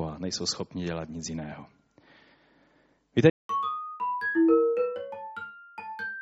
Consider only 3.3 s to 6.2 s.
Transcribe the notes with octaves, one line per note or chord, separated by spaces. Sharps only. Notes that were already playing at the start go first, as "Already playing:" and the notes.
C#6
D#6
B5
G#6
E4
A#4
B4
C#5
A5
F6
A5
G6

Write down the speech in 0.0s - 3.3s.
a nejsou schopni dělat nic jiného. Víte,